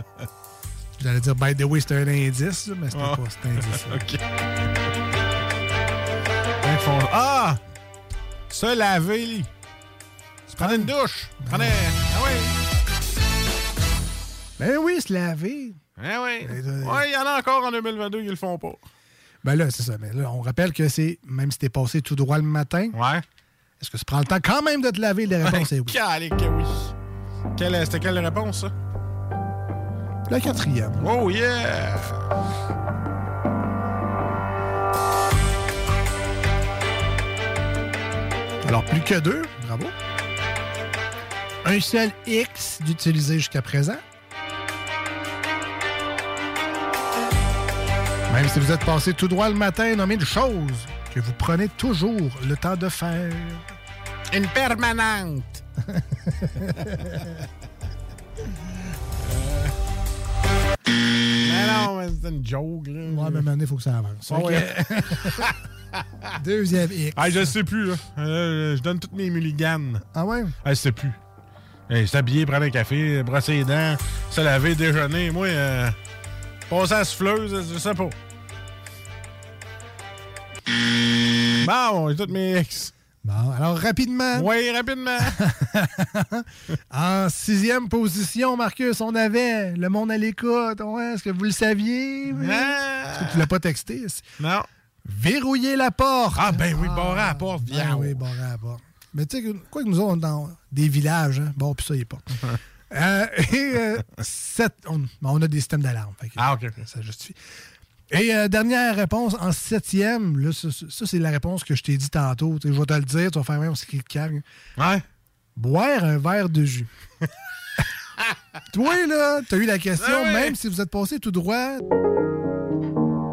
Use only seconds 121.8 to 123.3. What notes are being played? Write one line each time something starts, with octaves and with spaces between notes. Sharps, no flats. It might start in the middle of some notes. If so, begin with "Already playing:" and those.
Already playing: F#2 D#3 F#3 G#4
F#2 A#4
G#4
D#3 A#4
F#2
D#3
D#2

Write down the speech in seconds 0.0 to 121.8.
J'allais dire, by the way, c'était un indice, mais c'était pas cet indice. OK. Ah! Se laver. Tu prenais une douche. Tu prenais. Ah oui. Ben oui, se laver. Ah oui. Ouais, il y en a encore en 2022 qui le font pas. Ben là, c'est ça. Mais là, on rappelle que c'est, même si t'es passé tout droit le matin, Ouais. est-ce que tu prends le temps quand même de te laver? La réponse est oui. Calique que oui. Quelle- C'était quelle réponse, ça? La quatrième. Oh yeah! Alors, plus que deux. Bravo. Un seul X d'utiliser jusqu'à présent. Même si vous êtes passé tout droit le matin, nommez une chose que vous prenez toujours le temps de faire. Une permanente. Mais non, mais c'est une joke, là. Ouais, mais maintenant, il faut que ça avance. Deuxième X. Ah, je sais plus, là. Euh, je donne toutes mes mulliganes. Ah ouais? Ah, je sais plus. Hey, S'habiller, prendre un café, brosser les dents, se laver, déjeuner. Moi, euh, passer à la souffleuse, je sais pas. Bon, j'ai toutes mes ex. Bon, alors rapidement. Oui, rapidement. en sixième position, Marcus, on avait le monde à l'écoute. Ouais, Est-ce que vous le saviez? oui? Est-ce que tu l'as pas texté? Non. Verrouiller la porte. Ah, ben oui, barrer la porte, Ah viens. oui, barrer la porte. Mais tu sais, quoi que nous autres, on est dans des villages, hein? bon, puis ça, il est pas. Euh, et euh, sept- on, bon, on a des systèmes d'alarme. Ah, ok. Ça justifie. Et euh, dernière réponse, en septième, là, ça, c'est la réponse que je t'ai dit tantôt. Je vais te le dire, tu vas faire même ce qui te calme. Ouais. Boire un verre de jus. Toi, là, t'as eu la question, ouais. même si vous êtes passé tout droit,